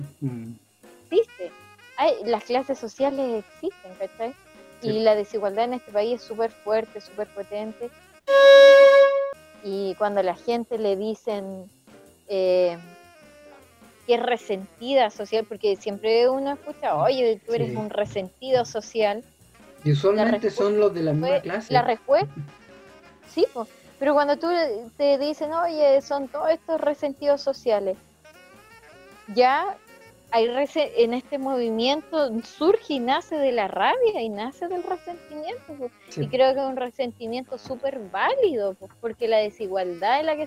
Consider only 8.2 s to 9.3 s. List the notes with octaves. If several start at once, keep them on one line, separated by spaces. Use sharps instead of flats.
C#5